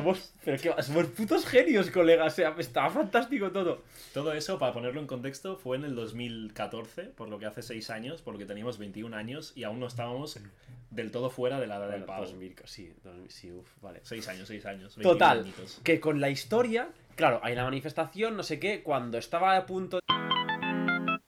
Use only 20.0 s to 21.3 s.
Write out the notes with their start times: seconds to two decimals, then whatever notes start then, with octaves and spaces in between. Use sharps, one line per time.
20.10 E3 G#3 B3 C6
20.31 C6
20.36 B5
20.49 A5
20.62 F3 G#3 C4 A5
20.88 F5
21.08 E5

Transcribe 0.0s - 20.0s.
Somos, pero va, somos putos genios, colegas. O sea, estaba fantástico todo. Todo eso, para ponerlo en contexto, fue en el 2014, por lo que hace 6 años, porque teníamos 21 años y aún no estábamos del todo fuera de la edad del Bueno, pavo. 2000, sí, 2000, sí, uf, vale. 6 años, 6 años. 21 Total, añitos. que con la historia, claro, hay la manifestación, no sé qué, cuando estaba a punto